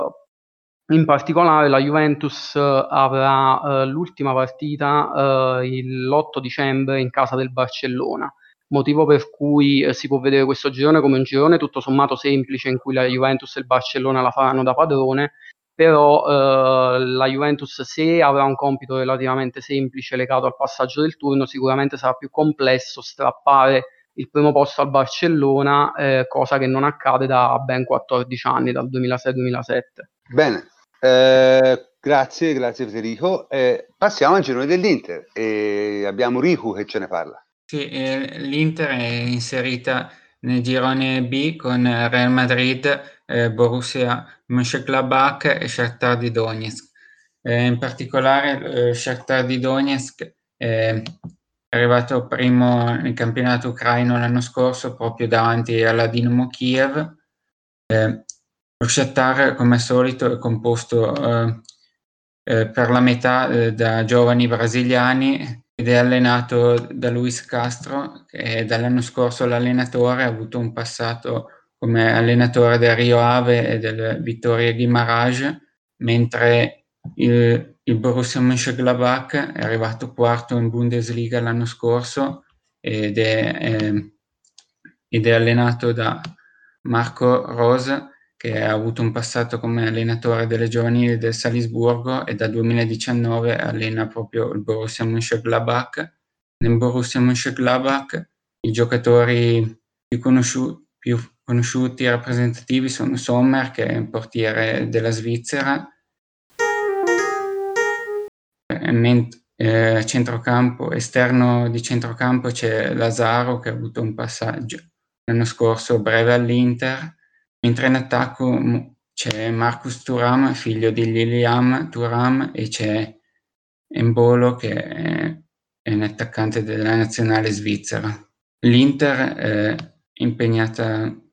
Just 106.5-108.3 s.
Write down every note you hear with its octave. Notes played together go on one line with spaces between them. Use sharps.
G#4 A#4
G#4
G4
F4 A#4
G4 G#4
G#4 A#4
G#4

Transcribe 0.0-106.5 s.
in particolare la Juventus avrà l'ultima partita l'8 dicembre in casa del Barcellona motivo per cui eh, si può vedere questo girone come un girone tutto sommato semplice in cui la Juventus e il Barcellona la faranno da padrone, però eh, la Juventus se avrà un compito relativamente semplice legato al passaggio del turno, sicuramente sarà più complesso strappare il primo posto al Barcellona, eh, cosa che non accade da ben 14 anni, dal 2006-2007. Bene, eh, grazie, grazie Federico. Eh, passiamo al girone dell'Inter e abbiamo Riku che ce ne parla. Sì, eh, l'Inter è inserita nel girone B con Real Madrid, eh, Borussia Mönchengladbach e Shakhtar di Donetsk. Eh, in particolare eh, Shakhtar di Donetsk è arrivato primo nel campionato ucraino l'anno scorso proprio davanti alla Dinamo Kiev. Eh, lo Shakhtar, come al solito, è composto eh, eh, per la metà eh, da giovani brasiliani ed è allenato da Luis Castro, che è dall'anno scorso l'allenatore, ha avuto un passato come allenatore del Rio Ave e del Vittoria Marage, mentre il, il Borussia Mönchengladbach è arrivato quarto in Bundesliga l'anno scorso ed è, eh, ed è allenato da Marco Rosa, che ha avuto un passato come allenatore delle giovanili del Salisburgo e dal 2019 allena proprio il Borussia Mönchengladbach. Nel Borussia Mönchengladbach i giocatori più, conosciu- più conosciuti e rappresentativi sono Sommer, che è un portiere della Svizzera,